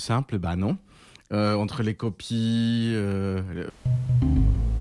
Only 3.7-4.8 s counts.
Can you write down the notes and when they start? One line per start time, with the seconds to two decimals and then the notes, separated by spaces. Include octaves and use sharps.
3.85 B2
4.09 B2
4.22 D2 C4
4.36 G#1
4.55 A1